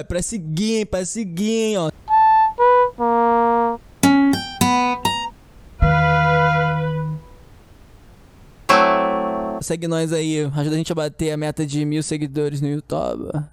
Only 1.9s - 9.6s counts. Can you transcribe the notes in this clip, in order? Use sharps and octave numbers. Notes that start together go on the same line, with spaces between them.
A5
B4
A#3
C#4
G5
B3
A#5
E2 D#3 B4 F5
F#3 A3 C4 E4 D5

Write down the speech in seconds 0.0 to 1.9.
É pra seguir, hein? Pra seguir, hein, ó.